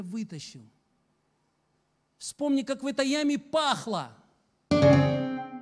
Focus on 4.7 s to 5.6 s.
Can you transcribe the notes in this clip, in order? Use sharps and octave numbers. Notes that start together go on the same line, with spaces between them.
D4
C#3
C4